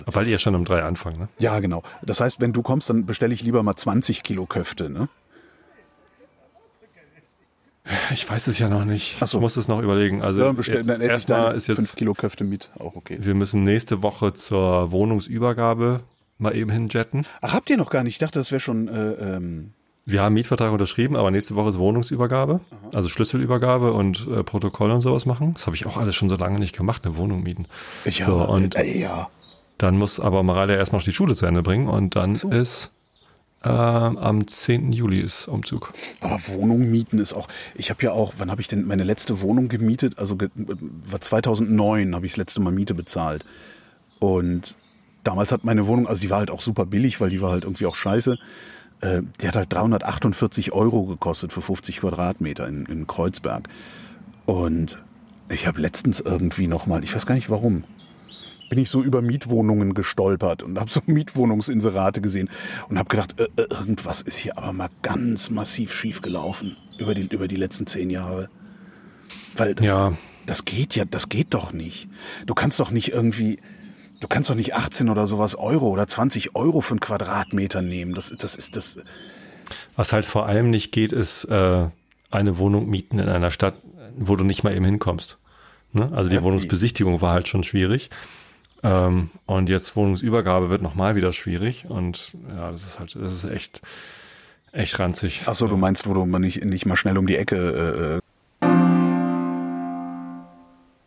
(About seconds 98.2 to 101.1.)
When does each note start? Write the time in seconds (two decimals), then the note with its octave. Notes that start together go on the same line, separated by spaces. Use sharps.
98.62 F3 C4 D4 F4